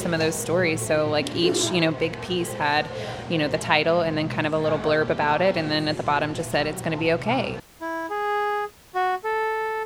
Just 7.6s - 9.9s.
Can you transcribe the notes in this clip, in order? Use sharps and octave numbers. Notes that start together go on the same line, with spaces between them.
E4
G#4
F#4
A4